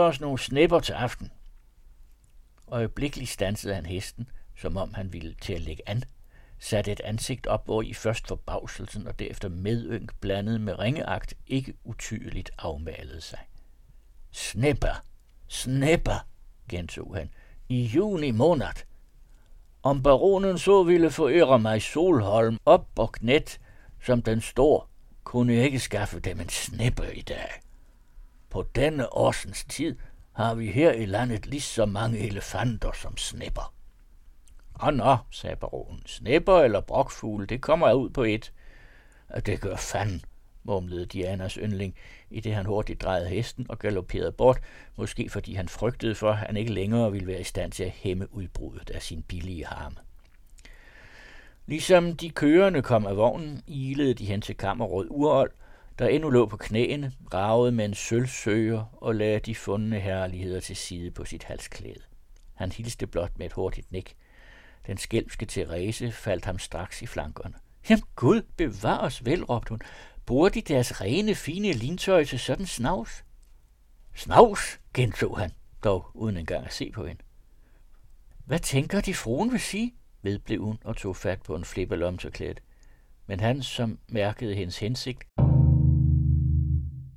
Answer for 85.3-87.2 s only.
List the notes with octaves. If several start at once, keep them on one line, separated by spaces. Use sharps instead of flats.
E1 D#2 C3 D#3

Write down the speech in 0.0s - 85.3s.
os nogle snipper til aften. Og øjeblikkeligt stansede han hesten, som om han ville til at lægge an, satte et ansigt op, hvor i først forbavselsen og derefter medynk blandet med ringeagt ikke utydeligt afmalede sig. Snipper, snipper, gentog han, i juni måned. Om baronen så ville forære mig Solholm op og knæt, som den står, kunne jeg ikke skaffe dem en snipper i dag. På denne årsens tid har vi her i landet lige så mange elefanter som snipper. Åh nå, sagde baronen, snæpper eller brokfugle, det kommer ud på et. Det gør fanden, mumlede Dianas yndling, i det han hurtigt drejede hesten og galopperede bort, måske fordi han frygtede for, at han ikke længere ville være i stand til at hæmme udbruddet af sin billige harme. Ligesom de kørende kom af vognen, ilede de hen til kammerråd Urold, der endnu lå på knæene, ragede med en sølvsøger og lagde de fundne herligheder til side på sit halsklæde. Han hilste blot med et hurtigt nik. Den skælmske Therese faldt ham straks i flankerne. Jamen Gud, bevar os vel, råbte hun. Bruger de deres rene, fine lintøj til sådan snavs? Snavs, gentog han, dog uden engang at se på hende. Hvad tænker de fruen vil sige? vedblev hun og tog fat på en flipperlomtørklæde. Men han, som mærkede hendes hensigt,